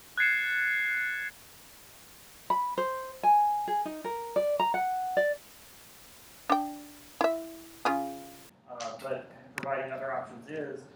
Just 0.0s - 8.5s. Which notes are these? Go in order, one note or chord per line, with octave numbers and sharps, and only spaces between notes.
F#6 G#6 A6 C7 C#7 E7
B5
C5
G#5
G#4
D#4
A#4
D5
A#5
F#5
D5
D4 G5
E4 E5
C#3 F4 G#4